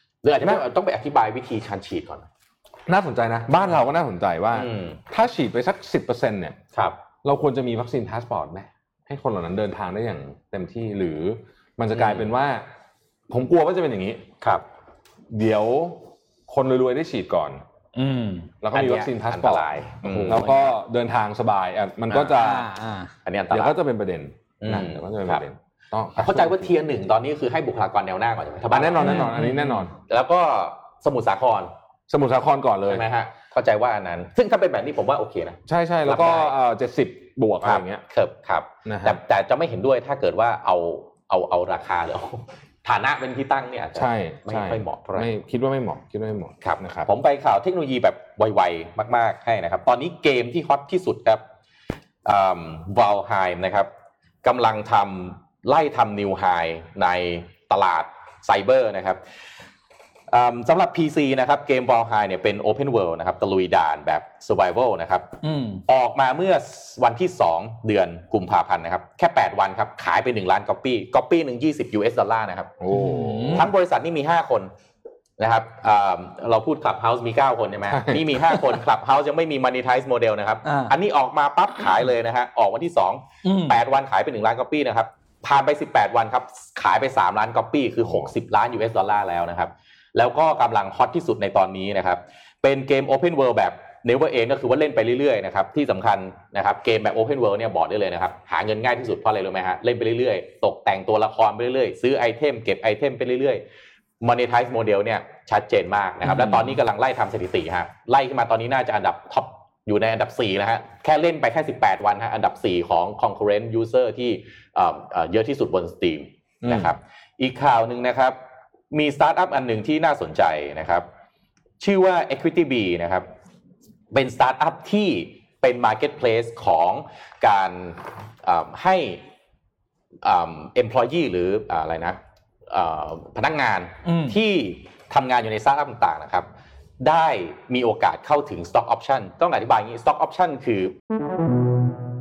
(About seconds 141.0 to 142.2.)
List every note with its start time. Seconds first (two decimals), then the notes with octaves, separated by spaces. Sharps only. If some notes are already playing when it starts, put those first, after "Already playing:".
141.10 A3
141.19 D3
141.29 F#3
141.38 E3
141.47 B2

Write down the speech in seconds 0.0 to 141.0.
หรืออาจจะต้องต้องไปอธิบายวิธีการฉีดก่อนน่าสนใจนะ บ้านเราก็น่าสนใจว่าอืมถ้าฉีดไปสักสิบเปอร์เซ็นต์เนี่ยครับเราควรจะมีวัคซีนพาสปอร์ตไหมให้คนเหล่านั้นเดินทางได้อย่างเต็มที่หรือมันจะกลายเป็นว่าผมกลัวว่าจะเป็นอย่างนี้ครับเดี๋ยวคนรวยๆได้ฉีดก่อนอืมแล้วก็มีวัคซีนพาสปอร์ตอันตรายอืมแล้วก็เดินทางสบายอะมันก็จะอ่าอ่าอันนี้อันตเดี๋ยวก็จะเป็นประเด็นนะอืมเดี๋ยวก็จะเป็นประเด็น ต้องเข้าใจว่า tier หนึ่งตอนนี้คือให้บุคลากรแนวหน้าก่อนใช่ไหมถ้าอะบ้านแน่นอนแน่นอน อันนี้แน่นอน แล้วก็ สมุทรสาครสมุทรสาครก่อนเลยใช่ไหมฮะเข้าใจว่าอันนั้น ซึ่งถ้าเป็นแบบนี้ผมว่าโอเคนะใช่ใช่แล้วก็รับได้เจ็ดสิบบวกอะไรอย่างเงี้ยครับครับนะฮะแต่แต่จะไม่เห็นด้วยถ้าเกิดว่าเอาเอาเอาราคาหรือเอาฐานะเป็นที่ตั้งเนี่ยอาจจะใช่ไม่ใช่ค่อยเหมาะเท่าไหร่ไม่คิดว่าไม่เหมาะคิดว่าไม่เหมาะครับนะครับผมไปข่าวเทคโนโลยีแบบ ไวๆมาก ๆให้นะครับ ตอนนี้เกมที่ hot ที่สุดครับ Valheim นะครับ กำลังทำไล่ทำ new high ในตลาดไซเบอร์นะครับอืม สำหรับ PC นะครับเกม v a l h i เนี่ยเป็น Open World นะครับตะลุยด่านแบบ Survival นะครับอืมออกมาเมื่อ วันที่ 2 เดือนกุมภาพันธ์นะครับ แค่ 8 วันครับ ขายไป 1 ล้าน copy copy หนึ่ง20 US ดอลลาร์นะครับโอ้ มทั้งบริษัทนี่มี 5 คน นะครับอ่า เราพูด Clubhouse มี 9 คนใช่ไหมใช่นี่มี 5 คน Clubhouse ยังไม่มี monetize model นะครับอ่าอันนี้ออกมาปั๊บขายเลยนะฮะออกวันที่2อืม8วันขายไป 1 ล้านก๊อปปี้นะครับ ผ่านไป 18 วันครับ ขายไป 3 ล้านก๊อปปี้คือ 60 ล้าน US ดอลลาร์แล้วนะครับ แล้วก็กำลัง hot ที่สุดในตอนนี้นะครับ เป็นเกม Open World แบบ Never End ก็คือว่าเล่นไปเรื่อยๆนะครับที่สำคัญ นะครับเกมแบบ Open World เนี่ยบอกได้เลยนะครับ หาเงินง่ายที่สุดเพราะอะไรรู้ไหมฮะเล่นไปเรื่อยๆ ตกแต่งตัวละครไปเรื่อยๆ ซื้อ item เก็บ item ไปเรื่อยๆ Monetize Model เนี่ย ชัดเจนมากนะครับและตอนนี้กำลังไล่ทำสถิติฮะไล่ขึ้นมาตอนนี้น่าจะอันดับ top อยู่ในอันดับ 4 นะฮะ แค่เล่นไปแค่ 18 วันฮะ อันดับ 4 ของ concurrent user ที่ เอ่อเอ่อเยอะที่สุดบน Steam นะครับอีกข่าวหนึ่งนะครับมีสตาร์ทอัพอันหนึ่งที่น่าสนใจนะครับ ชื่อว่า EquityBee นะครับ เป็นสตาร์ทอัพที่ เป็น Marketplace ของ การอ่าให้ อ่า employee หรืออ่าอะไรนะ อ่าพนักงานอืมที่ทำงานอยู่ในสตาร์ทอัพต่างๆนะครับได้ มีโอกาสเข้าถึง stock option ต้องอธิบายอย่างนี้ stock option คือ